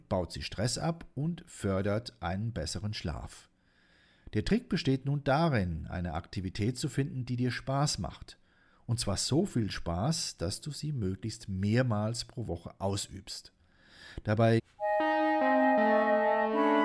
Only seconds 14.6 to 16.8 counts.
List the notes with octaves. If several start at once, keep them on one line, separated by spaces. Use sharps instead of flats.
D#5 G#5
D#4
C4
A3
C#4 D4 B5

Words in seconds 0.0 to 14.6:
baut sie Stress ab und fördert einen besseren Schlaf. Der Trick besteht nun darin, eine Aktivität zu finden, die dir Spaß macht. Und zwar so viel Spaß, dass du sie möglichst mehrmals pro Woche ausübst. Dabei